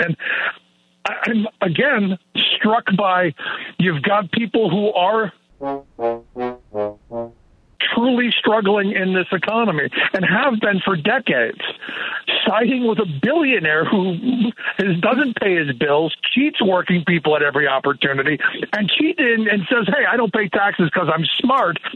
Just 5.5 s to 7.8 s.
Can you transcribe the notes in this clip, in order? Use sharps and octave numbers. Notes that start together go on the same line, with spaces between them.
C#3
A#2
B2
G#2
A#2